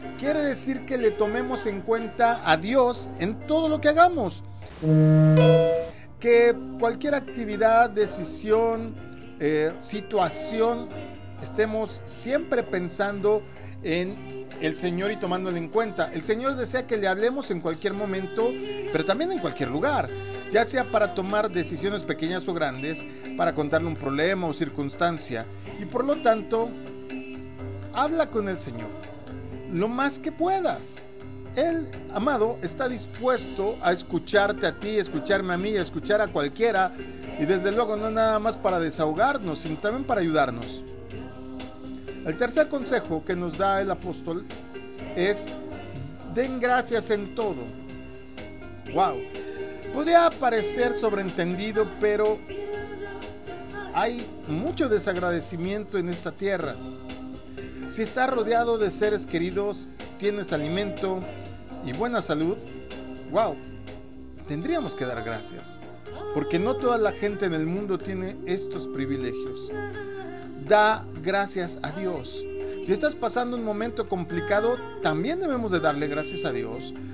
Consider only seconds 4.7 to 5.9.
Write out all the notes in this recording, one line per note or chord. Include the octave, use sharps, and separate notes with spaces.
D#3
B4 E5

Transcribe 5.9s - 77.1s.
Que cualquier actividad, decisión, eh, situación, estemos siempre pensando en el Señor y tomándolo en cuenta. El Señor desea que le hablemos en cualquier momento, pero también en cualquier lugar ya sea para tomar decisiones pequeñas o grandes, para contarle un problema o circunstancia, y por lo tanto, habla con el Señor lo más que puedas. Él, amado, está dispuesto a escucharte a ti, escucharme a mí, a escuchar a cualquiera, y desde luego no nada más para desahogarnos, sino también para ayudarnos. El tercer consejo que nos da el apóstol es den gracias en todo. Wow. Podría parecer sobreentendido, pero hay mucho desagradecimiento en esta tierra. Si estás rodeado de seres queridos, tienes alimento y buena salud, wow, tendríamos que dar gracias. Porque no toda la gente en el mundo tiene estos privilegios. Da gracias a Dios. Si estás pasando un momento complicado, también debemos de darle gracias a Dios,